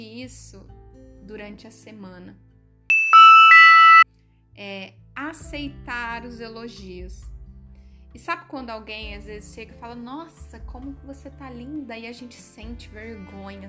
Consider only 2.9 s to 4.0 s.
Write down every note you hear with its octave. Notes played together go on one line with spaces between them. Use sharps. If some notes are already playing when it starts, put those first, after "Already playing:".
Already playing: E7
E6
B6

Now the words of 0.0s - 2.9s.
isso durante a semana.